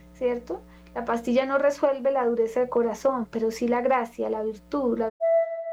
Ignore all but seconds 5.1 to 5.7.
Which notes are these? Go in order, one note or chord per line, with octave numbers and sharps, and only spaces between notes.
E5